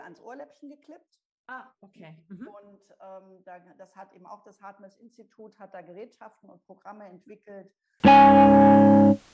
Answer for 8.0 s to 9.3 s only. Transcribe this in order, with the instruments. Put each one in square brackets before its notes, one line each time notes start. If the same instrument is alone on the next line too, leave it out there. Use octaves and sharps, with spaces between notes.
[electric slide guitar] G#2 C#4 G#5